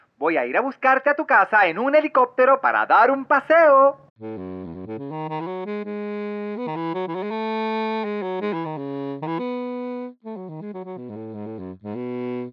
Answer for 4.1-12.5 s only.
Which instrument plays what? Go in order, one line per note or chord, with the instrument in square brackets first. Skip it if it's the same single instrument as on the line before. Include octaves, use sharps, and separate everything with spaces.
[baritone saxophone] A2
F#2
E2
F#2
A2
C#3
D#3
D#3
E3
F#3
G#3
G#3
B3
D#3
E3
F#3
E3
F#3
G#3
A3
G#3
F#3
G#3
E3
D#3
C#3
D#3
E3
B3
A3
F#3
D#3
G#3
F#3
F#3
B2
G#2
A2
G#2
A2
F#2
G#2
B2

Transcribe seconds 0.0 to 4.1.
Voy a ir a buscarte a tu casa en un helicóptero para dar un paseo.